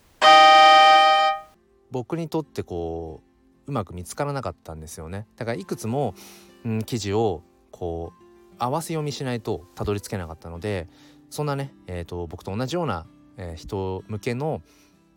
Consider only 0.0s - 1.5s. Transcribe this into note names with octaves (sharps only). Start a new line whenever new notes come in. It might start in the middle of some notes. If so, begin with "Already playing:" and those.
D#5 G5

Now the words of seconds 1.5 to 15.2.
僕にとってこううまく見つからなかったんですよね。だからいくつも、うん、記事をこう合わせ読みしないとたどり着けなかったのでそんなね、えーと、僕と同じような、えー、人向けの